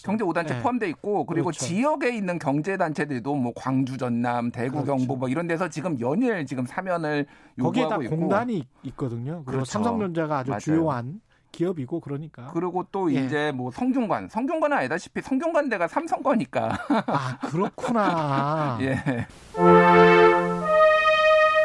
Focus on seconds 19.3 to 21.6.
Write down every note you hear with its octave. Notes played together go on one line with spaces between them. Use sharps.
F3 A4
D#5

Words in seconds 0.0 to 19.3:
경제 5단체 예. 포함돼 있고 그리고 그렇죠. 지역에 있는 경제 단체들도 뭐 광주 전남, 대구 그렇죠. 경북 뭐 이런 데서 지금 연일 지금 사면을 거기에 다 요구하고 있고 공단이 있거든요. 그리고 그렇죠. 삼성전자가 아주 맞아요. 주요한 기업이고 그러니까. 그리고 또 예. 이제 뭐 성균관, 성균관은 아시다시피 성균관대가 삼성 거니까 아 그렇구나. 예.